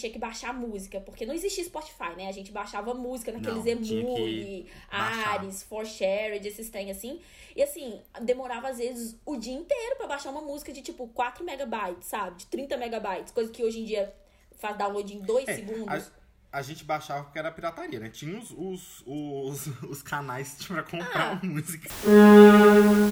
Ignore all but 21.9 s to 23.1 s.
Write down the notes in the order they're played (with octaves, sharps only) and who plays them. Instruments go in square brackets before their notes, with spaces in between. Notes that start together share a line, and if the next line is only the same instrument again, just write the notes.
[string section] G#3